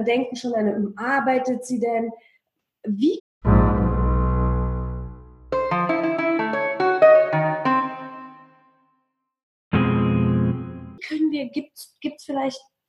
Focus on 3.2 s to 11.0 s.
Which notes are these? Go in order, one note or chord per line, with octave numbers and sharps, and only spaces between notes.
A#1 G#2
B1
C5
F3
E4
E4
E4
A3
C#5
F#4
D#5
C#5
D#3
C4
F2 B2 F3 G#3 B3 C4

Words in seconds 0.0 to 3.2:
denken schon eine, hm, arbeitet sie denn? Wie